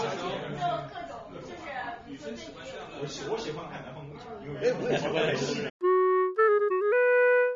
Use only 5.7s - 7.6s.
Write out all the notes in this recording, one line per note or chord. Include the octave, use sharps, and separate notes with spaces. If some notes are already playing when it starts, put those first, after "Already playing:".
F#4
A4
G#4
G#4
F#4
G#4
B4